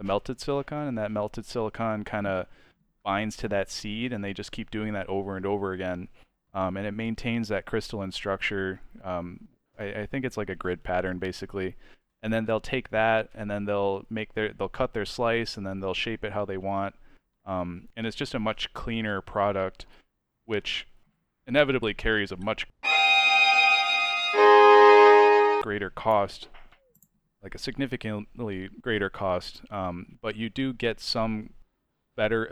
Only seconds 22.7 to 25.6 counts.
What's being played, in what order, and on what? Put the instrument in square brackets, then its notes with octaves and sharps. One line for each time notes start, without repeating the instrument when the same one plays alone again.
[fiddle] F5 D#6 [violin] G5 D#7
[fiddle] D#4 D#5 [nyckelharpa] G#4 [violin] C5